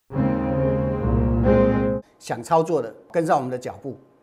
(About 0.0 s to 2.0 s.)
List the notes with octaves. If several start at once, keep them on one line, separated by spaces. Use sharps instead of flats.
D#2 C#3 G#3 C4
G#3 C4
C2 A#2
G#3 C4